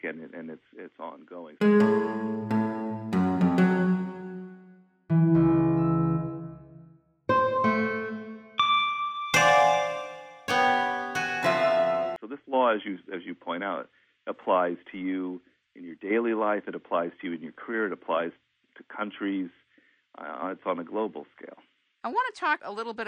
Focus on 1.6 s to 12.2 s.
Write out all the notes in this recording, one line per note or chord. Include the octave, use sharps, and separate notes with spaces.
G#3
A2
A2
F#2
F2
F#3
E3
C#2
E6
C5
A3
D6
C5 D5 F5 F#5 G#5
B3 G4 C#5
F#4 G#5
F2 F3 E5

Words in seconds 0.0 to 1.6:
and, and it's, it's ongoing.